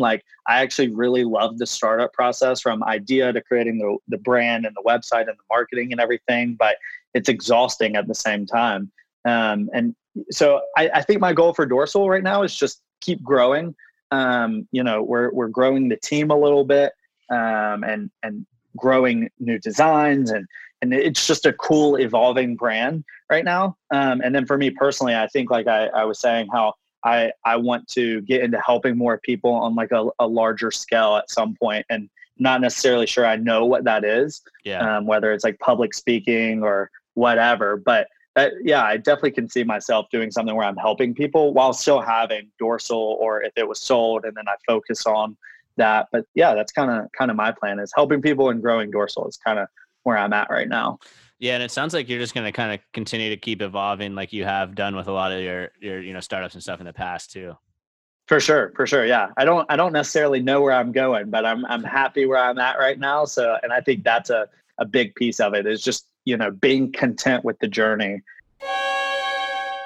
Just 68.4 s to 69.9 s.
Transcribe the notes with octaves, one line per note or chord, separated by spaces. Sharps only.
C#5 G5